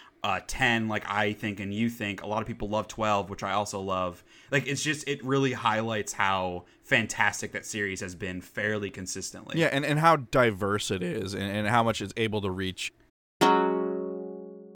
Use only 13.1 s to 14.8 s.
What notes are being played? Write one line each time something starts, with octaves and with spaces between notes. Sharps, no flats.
F#3 G#3 C#4 F#4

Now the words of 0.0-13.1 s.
uh, 10, like I think and you think. A lot of people love 12, which I also love. Like, it's just, it really highlights how fantastic that series has been fairly consistently. yeah, and, and how diverse it is, and, and how much it's able to reach